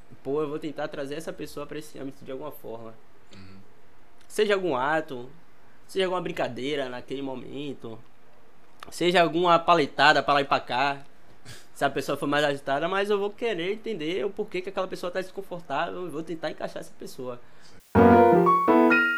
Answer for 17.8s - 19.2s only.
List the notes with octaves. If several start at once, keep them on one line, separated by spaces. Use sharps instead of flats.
F#2 A#3 B3
F4 A#4 B4
F3 G4
C#6
B3 E4 A4
F6 A#6 D#7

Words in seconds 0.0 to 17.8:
Pô, eu vou tentar trazer essa pessoa pra esse âmbito de alguma forma. Uhum. Seja algum ato, seja alguma brincadeira naquele momento, seja alguma paletada pra lá e pra cá. Se a pessoa for mais agitada, mas eu vou querer entender o porquê que aquela pessoa tá desconfortável e vou tentar encaixar essa pessoa.